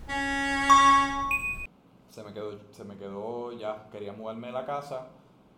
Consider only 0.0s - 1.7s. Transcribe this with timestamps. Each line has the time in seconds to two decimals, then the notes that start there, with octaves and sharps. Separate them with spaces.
0.09 C#4
0.70 C#6
1.31 D#7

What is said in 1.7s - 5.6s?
se me quedó, se me quedó ya, quería mudarme de la casa,